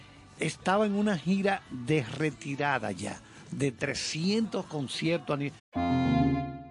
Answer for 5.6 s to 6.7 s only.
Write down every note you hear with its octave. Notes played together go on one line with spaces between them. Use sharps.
F2 F4
C3
D#2
C#3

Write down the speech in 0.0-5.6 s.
estaba en una gira de retirada ya, de 300 conciertos,